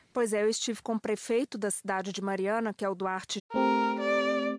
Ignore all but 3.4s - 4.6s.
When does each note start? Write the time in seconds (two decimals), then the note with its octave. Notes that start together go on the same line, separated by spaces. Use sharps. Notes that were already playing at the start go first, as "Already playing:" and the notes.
3.54 A3 C4 G4 A#4
4.00 D5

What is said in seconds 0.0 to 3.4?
Pois é, eu estive com o prefeito da cidade de Mariana, que é o Duarte